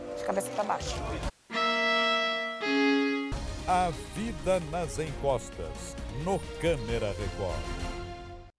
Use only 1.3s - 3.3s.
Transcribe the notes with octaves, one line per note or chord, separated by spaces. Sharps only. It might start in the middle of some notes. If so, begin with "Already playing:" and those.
A#3 E5
C#4 G#4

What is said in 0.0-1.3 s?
de cabeça para baixo.